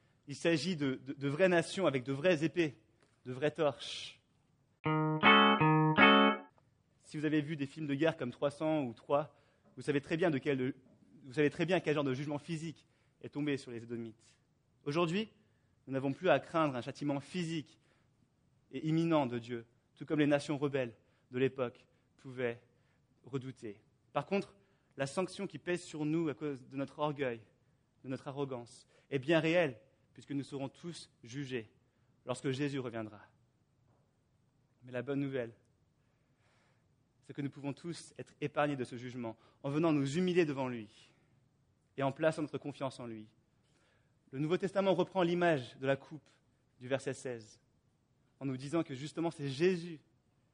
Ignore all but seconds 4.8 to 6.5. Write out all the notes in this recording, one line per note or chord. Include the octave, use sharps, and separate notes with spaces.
D#3
G#3 C#4 F#4 A4
D#3
G#3 C#4 F#4 A4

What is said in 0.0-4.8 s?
il s'agit de, vraies nations avec de vraies épées, de vraies torches.